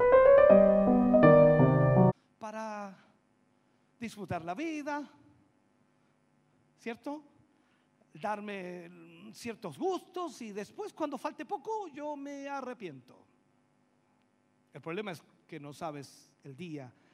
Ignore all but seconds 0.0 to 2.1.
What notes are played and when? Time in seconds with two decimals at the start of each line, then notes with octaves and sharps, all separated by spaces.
0.00 B4
0.12 C5
0.25 C#5
0.38 D5
0.50 G3 D#5
0.87 B3
1.14 D#5
1.23 D#3 D5
1.59 C3
1.96 F#3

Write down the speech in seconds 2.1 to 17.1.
para disfrutar la vida, ¿cierto? Darme ciertos gustos y después cuando falte poco yo me arrepiento. El problema es que no sabes el día